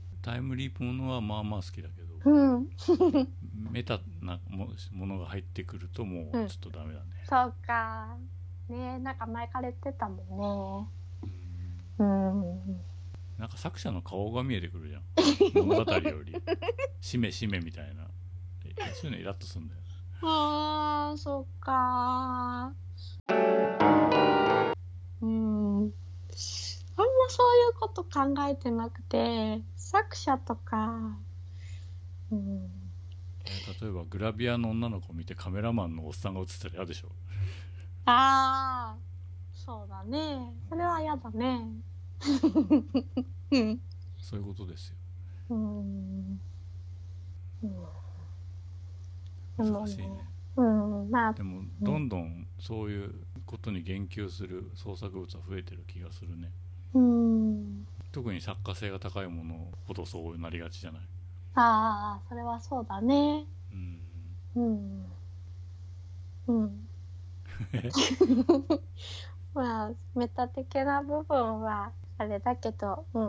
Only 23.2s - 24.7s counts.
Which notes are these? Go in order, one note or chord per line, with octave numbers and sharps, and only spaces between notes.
F#3 G3 A3 C#4
D2 G#2 D#3 G#3 D5
D2 G4 A#4 B4 A#5
A2 E3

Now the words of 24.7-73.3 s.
うん。あんまそういうこと考えてなくて、作者とか、うん。え例えばグラビアの女の子を見てカメラマンのおっさんが映ってたら嫌でしょああ、そうだね。それは嫌だね。うん。そういうことですようん。うん。難しいねね。うん。まあで、もどんどんそういうことに言及する創作物は増えてる気がするねうん。特に作家性が高いものほどそうなりがちじゃない？ああ、それはそうだね。うんうん。うん。まあ、メタ的な部分はあれだけど、うん。